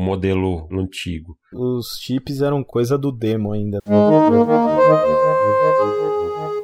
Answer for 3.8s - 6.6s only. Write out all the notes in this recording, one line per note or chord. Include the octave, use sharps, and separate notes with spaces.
G#2 G#3
D#3 D#4
G#2 A#3
D#3 A#3
D#2 D#4
C5
D#3
D#5
D#2 C5
D#3
G#2
D#3
G#2 G#4
D#3
F2
D#3